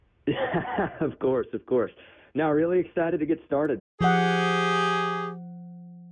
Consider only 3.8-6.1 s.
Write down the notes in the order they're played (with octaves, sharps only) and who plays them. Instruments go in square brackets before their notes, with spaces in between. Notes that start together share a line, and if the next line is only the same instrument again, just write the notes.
[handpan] F3 F#5 [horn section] G4 G#4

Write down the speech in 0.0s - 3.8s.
that. of course, of course. Now, really excited to get started.